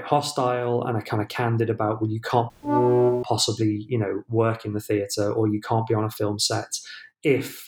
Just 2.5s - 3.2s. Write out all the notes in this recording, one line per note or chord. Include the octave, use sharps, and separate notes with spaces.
B2 D4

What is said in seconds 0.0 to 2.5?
hostile and are kind of candid about, well, you can't